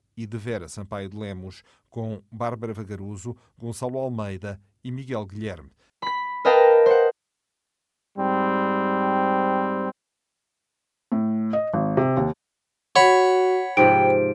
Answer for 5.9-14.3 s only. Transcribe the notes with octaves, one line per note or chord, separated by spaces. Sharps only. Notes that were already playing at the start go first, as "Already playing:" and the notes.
B5 B6
A#4 B4 D#5 F5 G5 A5
C5 F#5
G#2 G3 C4
A2
D#5
G#1
C3
D#2
F#4 C#5 F#5 B5
G#2 C3 F3 G5 D7